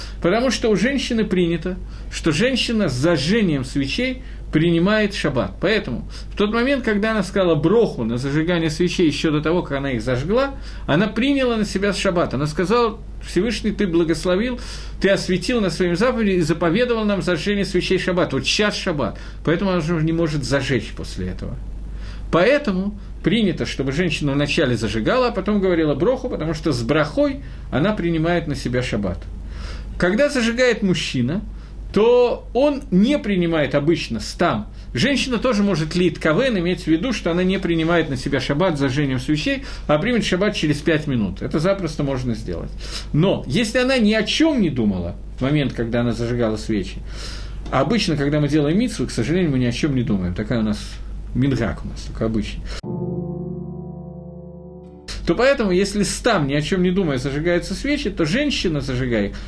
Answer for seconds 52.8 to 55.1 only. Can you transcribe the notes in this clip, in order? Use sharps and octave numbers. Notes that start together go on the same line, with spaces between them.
D2 F3 F#3